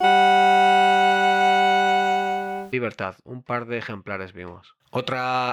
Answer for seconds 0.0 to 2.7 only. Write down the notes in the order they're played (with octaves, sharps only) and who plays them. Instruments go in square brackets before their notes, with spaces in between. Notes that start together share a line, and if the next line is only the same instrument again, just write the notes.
[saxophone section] G3 F#5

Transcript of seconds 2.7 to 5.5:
libertad. Un par de ejemplares vimos. Otra